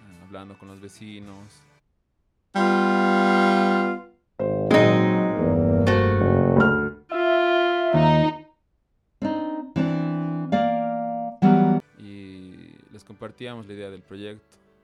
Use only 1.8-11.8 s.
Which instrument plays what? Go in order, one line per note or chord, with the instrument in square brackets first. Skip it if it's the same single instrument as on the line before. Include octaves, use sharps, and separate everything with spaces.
[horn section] G3 B3 F4
[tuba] G#1 [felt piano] C5
[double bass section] A#2 F#3 [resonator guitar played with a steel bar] G#3 D#4 [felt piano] C4
[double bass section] F1 G2 A#3 [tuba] E2
[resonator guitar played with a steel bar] A3 F#4 [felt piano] C5
[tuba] F#1
[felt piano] D2 F6
[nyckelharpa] F4 [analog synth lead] E5
[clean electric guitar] D#2 [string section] D#4
[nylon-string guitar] C4 D4 D#4
E3 C4 D4
A#3 D5 F5
E3 F#3 G3 B3 A#4